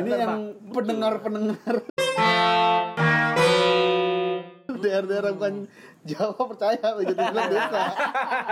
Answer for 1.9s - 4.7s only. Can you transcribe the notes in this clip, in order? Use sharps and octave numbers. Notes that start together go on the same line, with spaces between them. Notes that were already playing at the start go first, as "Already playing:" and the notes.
C5
F3 A3
D#3 A#3
F3 F#3 B4